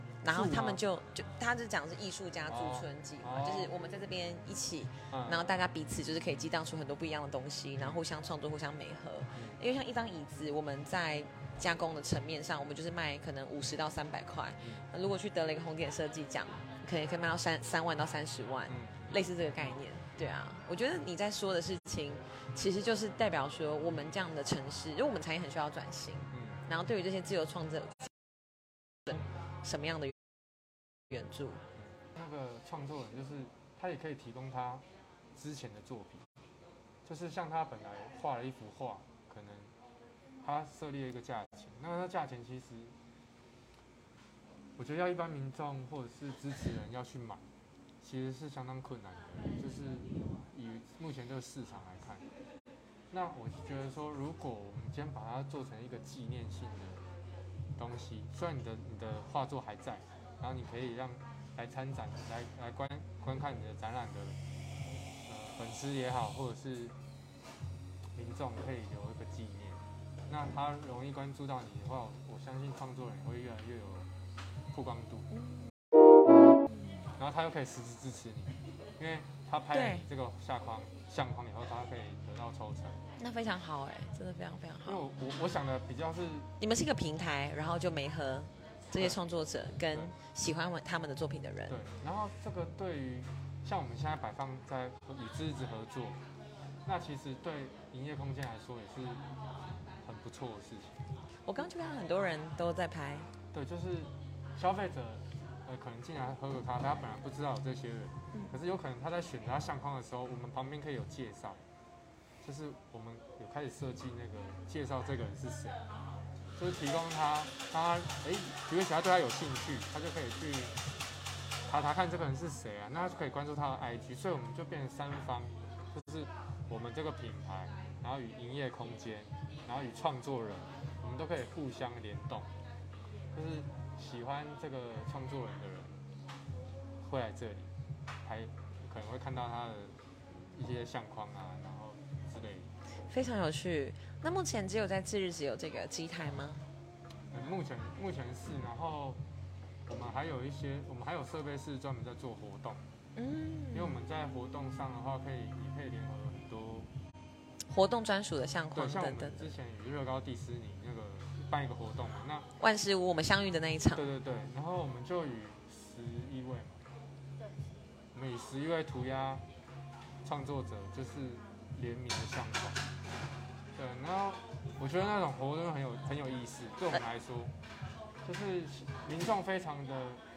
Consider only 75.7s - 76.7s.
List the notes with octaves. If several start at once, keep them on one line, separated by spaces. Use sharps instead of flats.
D#4 F4 G4 A#4
B2 C#4 E4